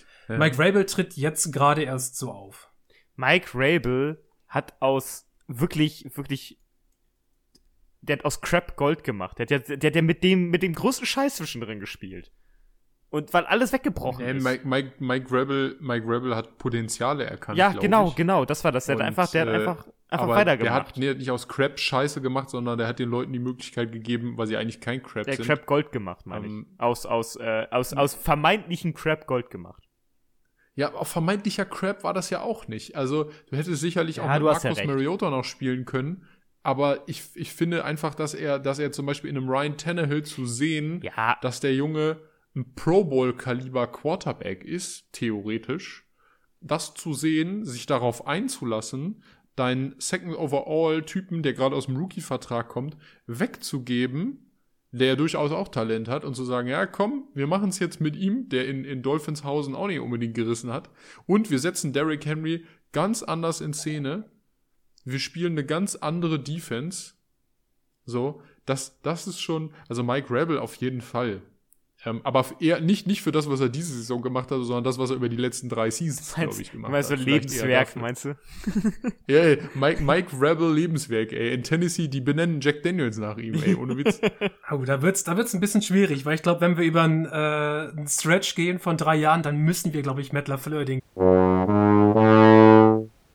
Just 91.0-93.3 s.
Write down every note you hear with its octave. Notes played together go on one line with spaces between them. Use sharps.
F#2
G#2
A2